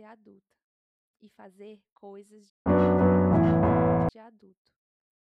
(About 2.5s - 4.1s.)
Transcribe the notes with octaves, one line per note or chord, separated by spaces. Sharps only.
F#2 F#3 B3 D4 B4
F#2 F#3 B3 D4 B4
A1 A2 E3 B3 E4
A1 A2 E3 B3 E4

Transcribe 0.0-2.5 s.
adulta e fazer coisas